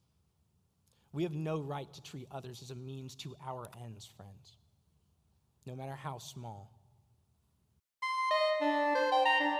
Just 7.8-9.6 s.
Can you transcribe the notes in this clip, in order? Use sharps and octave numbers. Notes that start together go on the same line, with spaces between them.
C6
D#5
D4
C5
G5
A#5
D4